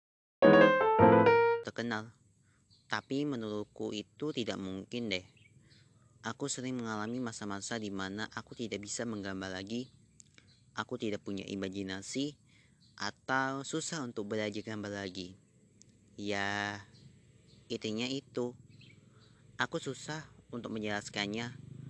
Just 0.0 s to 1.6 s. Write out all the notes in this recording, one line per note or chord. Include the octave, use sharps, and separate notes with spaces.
E3 G#3 B3 D#4 C#5
C#5
C5
A4
A2 F3 A3 C4 E4 A#4
B4
A#4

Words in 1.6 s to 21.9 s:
terkenal. Tapi menurutku itu tidak mungkin deh. Aku sering mengalami masa-masa di mana aku tidak bisa menggambar lagi. Aku tidak punya imajinasi atau susah untuk belajar gambar lagi. Ya, intinya itu. Aku susah untuk menjelaskannya